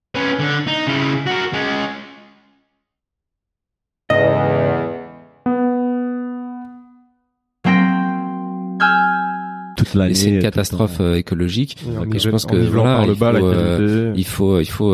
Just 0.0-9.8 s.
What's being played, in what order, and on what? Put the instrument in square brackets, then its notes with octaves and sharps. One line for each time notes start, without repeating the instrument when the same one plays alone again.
[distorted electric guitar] C#4 B4
D3
D#4
C#3 E4
F#4 A#4
G#3 C#4
[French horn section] E2 [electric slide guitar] G#2 C#3 A4 [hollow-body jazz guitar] D#5
[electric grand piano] B3
[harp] F#3 A#3 C4 G5 A#6
G#5 E6 F6 G6 G#6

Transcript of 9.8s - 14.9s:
toute l'année. Et c'est une catastrophe temps. euh, écologique. Et je pense en que voilà, par le il faut, euh, il faut il faut